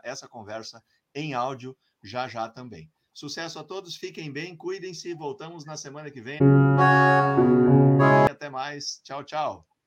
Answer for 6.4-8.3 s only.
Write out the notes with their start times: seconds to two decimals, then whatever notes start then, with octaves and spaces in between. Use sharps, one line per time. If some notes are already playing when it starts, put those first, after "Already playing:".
Already playing: C#3 F#3
6.77 C#4 F#4 C#5
7.37 B2
7.68 C#3
7.99 G#3 C#4 E4 G#4 C#5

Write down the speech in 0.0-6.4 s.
essa conversa em áudio já já também. Sucesso a todos, fiquem bem, cuidem-se, voltamos na semana que vem.